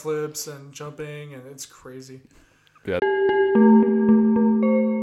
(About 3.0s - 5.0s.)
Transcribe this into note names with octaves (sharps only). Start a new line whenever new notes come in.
G4
G4
A3
A3
A3
A3
C5